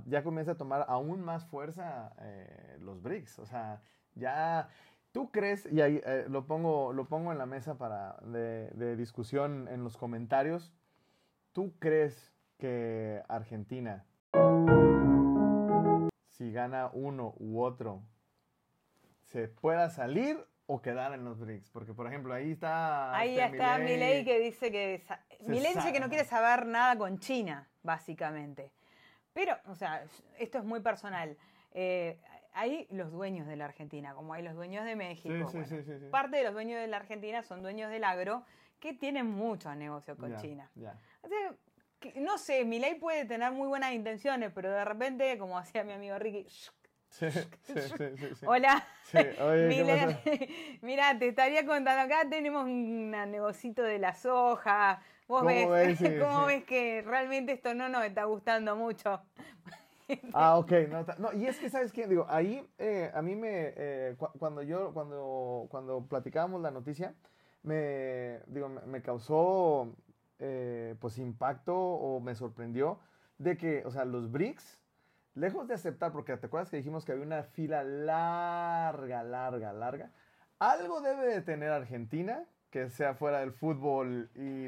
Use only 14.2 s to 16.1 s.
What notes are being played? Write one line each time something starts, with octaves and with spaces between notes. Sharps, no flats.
E3 C#5
C#2 A#4
C#3
G#3
E3 G#4
G#4